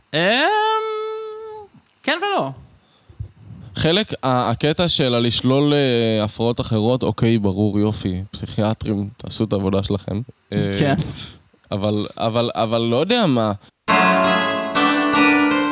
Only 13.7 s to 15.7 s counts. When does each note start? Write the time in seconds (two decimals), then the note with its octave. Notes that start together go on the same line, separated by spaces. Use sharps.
13.88 F#3 G#3 A3 C#4 E4 F4
14.24 G#4 E5
14.75 A3 B3 D4 D5 E5 G5
15.13 D4 A#4 B4
15.51 C5